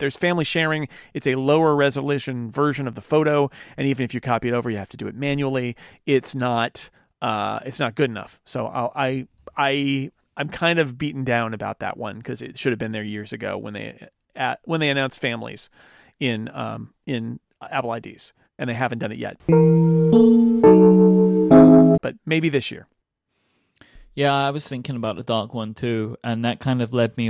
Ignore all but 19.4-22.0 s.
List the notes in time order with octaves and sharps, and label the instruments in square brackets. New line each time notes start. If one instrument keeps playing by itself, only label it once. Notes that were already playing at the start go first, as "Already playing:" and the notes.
[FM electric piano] E3 A#4
A#3 A4
[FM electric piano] F#3 D#4 [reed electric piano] A4
[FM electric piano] E3 C4 D#4 [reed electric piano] G#4 E5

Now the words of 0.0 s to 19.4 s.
There's family sharing. It's a lower resolution version of the photo, and even if you copy it over, you have to do it manually. It's not. Uh, it's not good enough. So I'll, I I I'm kind of beaten down about that one because it should have been there years ago when they at, when they announced families in um, in Apple IDs, and they haven't done it yet.